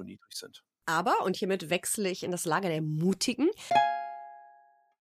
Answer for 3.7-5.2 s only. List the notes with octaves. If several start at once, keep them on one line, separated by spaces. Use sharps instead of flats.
F5 G#5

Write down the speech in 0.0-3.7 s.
niedrig sind. Aber, und hiermit wechsle ich in das Lager der Mutigen.